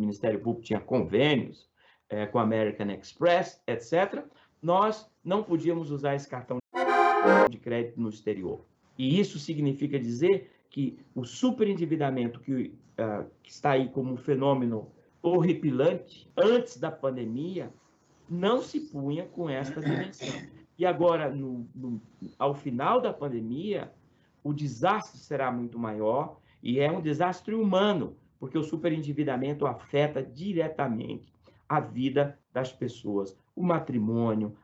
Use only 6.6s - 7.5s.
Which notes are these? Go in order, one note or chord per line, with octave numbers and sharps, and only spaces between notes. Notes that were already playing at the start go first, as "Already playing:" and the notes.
C4 F4 F#5 B5
F4 G#4 G5
G3 A#3 D#4 G#4 A#4 C5